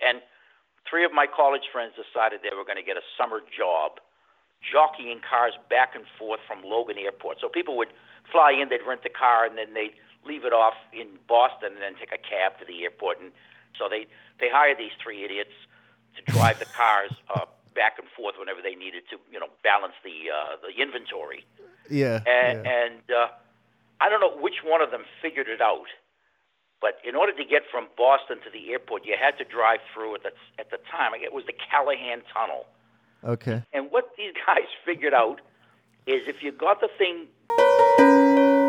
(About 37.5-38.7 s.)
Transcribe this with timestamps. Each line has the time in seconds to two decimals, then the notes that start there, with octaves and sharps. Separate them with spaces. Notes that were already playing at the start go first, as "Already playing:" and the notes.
Already playing: A#4
37.58 B4 C#5
37.79 A#4
37.98 C#4 B4
38.37 C#5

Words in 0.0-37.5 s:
And three of my college friends decided they were going to get a summer job jockeying cars back and forth from Logan Airport. So people would fly in, they'd rent the car, and then they'd leave it off in Boston, and then take a cab to the airport. And so they they hired these three idiots to drive the cars uh, back and forth whenever they needed to, you know, balance the uh, the inventory. Yeah. And, and uh, I don't know which one of them figured it out, but in order to get from Boston to the airport, you had to drive through at the at the time. It was the Callahan Tunnel. Okay. And what these guys figured out is if you got the thing